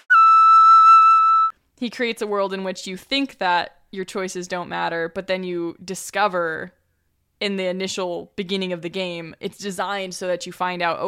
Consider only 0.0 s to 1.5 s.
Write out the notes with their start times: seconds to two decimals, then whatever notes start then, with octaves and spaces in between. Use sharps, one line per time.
0.10 F#6
0.14 E6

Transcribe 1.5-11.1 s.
he creates a world in which you think that your choices don't matter, but then you discover in the initial beginning of the game, it's designed so that you find out, oh